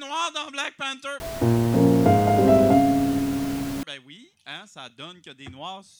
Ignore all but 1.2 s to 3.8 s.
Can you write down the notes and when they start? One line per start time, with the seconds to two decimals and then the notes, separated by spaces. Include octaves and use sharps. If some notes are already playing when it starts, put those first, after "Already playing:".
Already playing: E5
1.41 A#2
1.74 F3 A#3 C#4
2.05 G#2 F5
2.27 F5
2.38 G3 C4
2.48 E5
2.70 C#3 F5